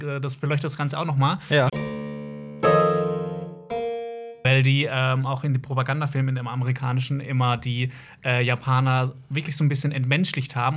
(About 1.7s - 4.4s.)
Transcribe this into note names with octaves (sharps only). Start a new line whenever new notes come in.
D2 A#5 D6
F2 D#3 F3 A4 C#5 D#5
A#3